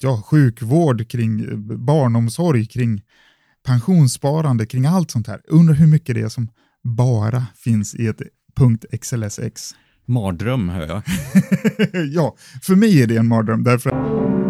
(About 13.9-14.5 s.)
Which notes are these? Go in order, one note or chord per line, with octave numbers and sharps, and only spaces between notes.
D2 C4
A3
C3 F#3 G3
F#3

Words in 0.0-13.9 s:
jag, sjukvård, kring barnomsorg, kring pensionssparande, kring allt sånt här. Undrar hur mycket det är som bara finns i ett .xlsx. Mardröm hör jag. ja, för mig är det en mardröm därför